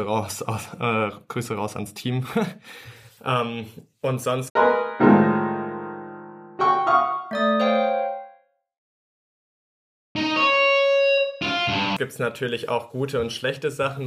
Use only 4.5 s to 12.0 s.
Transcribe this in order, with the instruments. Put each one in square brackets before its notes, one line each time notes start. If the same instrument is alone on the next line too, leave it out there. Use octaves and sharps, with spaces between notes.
[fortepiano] A#4 B4 D#5 G#5 C6
A2 D#3 F3 G3 G#3
F#4 F#5 G5 C#6
F5 F#5 C#6 D#6 F6
[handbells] A3 D5 D#6
C5 C#5 F5 G5
[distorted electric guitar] D#4
C#5
F4 F5
G2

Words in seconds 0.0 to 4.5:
raus, aus, äh, Grüße raus ans Team. ähm, und sonst